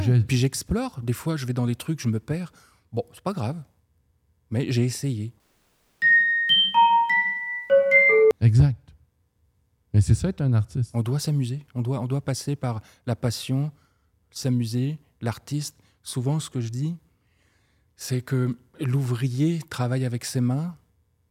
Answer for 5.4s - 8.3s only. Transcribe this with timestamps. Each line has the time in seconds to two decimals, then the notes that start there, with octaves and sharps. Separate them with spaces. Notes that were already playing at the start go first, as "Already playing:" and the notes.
6.02 A#6
6.49 G7
6.74 A#5
7.10 B6
7.70 C#5
7.91 C7
8.09 A4